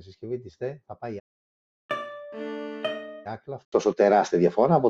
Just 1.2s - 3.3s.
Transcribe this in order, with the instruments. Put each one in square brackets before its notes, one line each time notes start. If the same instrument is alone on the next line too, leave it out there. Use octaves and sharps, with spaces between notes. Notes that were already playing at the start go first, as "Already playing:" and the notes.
[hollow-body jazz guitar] D5
[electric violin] A3 D4
[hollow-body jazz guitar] D#5